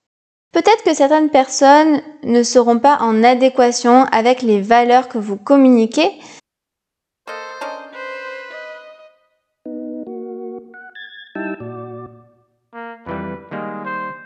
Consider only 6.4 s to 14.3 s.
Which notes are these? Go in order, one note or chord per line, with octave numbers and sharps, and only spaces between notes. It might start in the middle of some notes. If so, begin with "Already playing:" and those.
A#3 A4 C5 D#5
C#4 D4 A#4 D#5
B4 C5
D#5
B3 D#4
A#3 F#4
F#5
G#6 A6
G3 D#4 E4 G5 A5 E6
A#2 F#4 D5
A#3
F2 E3 G3 B4
D#3 G3 G#3 A#3
C5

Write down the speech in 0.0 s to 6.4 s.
Peut-être que certaines personnes ne seront pas en adéquation avec les valeurs que vous communiquez,